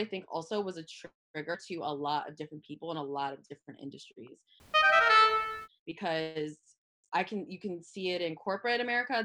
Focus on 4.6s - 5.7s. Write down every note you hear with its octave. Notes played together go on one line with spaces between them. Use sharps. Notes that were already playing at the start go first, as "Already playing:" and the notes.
D#5
G5
E5
A#4
A4